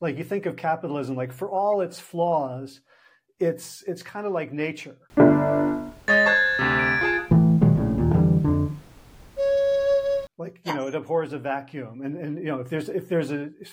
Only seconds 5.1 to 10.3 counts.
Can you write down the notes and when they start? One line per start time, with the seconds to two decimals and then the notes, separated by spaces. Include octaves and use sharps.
5.17 G1 D4
6.08 G#3 C#5 D#5 A6
6.26 C5 A5 C#6 F#6 G#6 A6
6.59 D2 C3
6.79 D7
7.01 F4 G#4 A5
7.31 A2 E3
7.61 A#2 D#3 F#3 G#3
7.75 A#1 A2 C#3
7.98 D#2 A#2
8.14 F2 D3 E3 G3
8.44 F2 D3
9.37 C#5